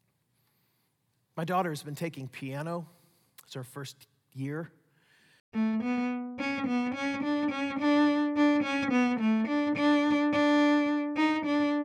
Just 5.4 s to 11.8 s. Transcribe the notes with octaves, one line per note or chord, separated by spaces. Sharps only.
A3
B3
C#4
B3
C#4
D4
C#4
D4
D4
C#4
B3
A3
D4
D4
D4
D#4
D4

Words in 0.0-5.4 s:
My daughter has been taking piano. It's her first year.